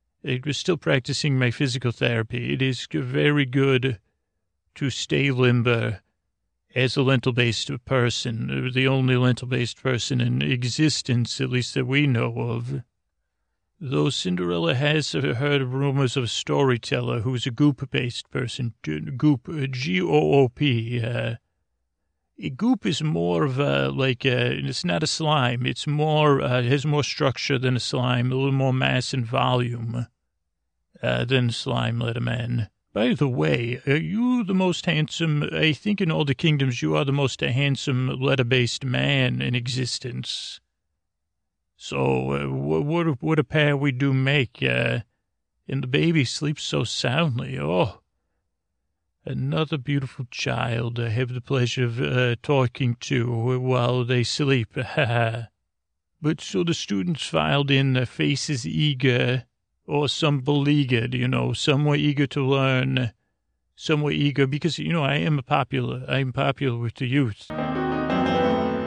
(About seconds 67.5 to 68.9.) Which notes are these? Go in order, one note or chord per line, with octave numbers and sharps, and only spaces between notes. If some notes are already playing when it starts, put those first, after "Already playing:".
Already playing: D#2 D#3 D#4
C4
F#4
D#4
F#2 E3 C4
C4
B3
A3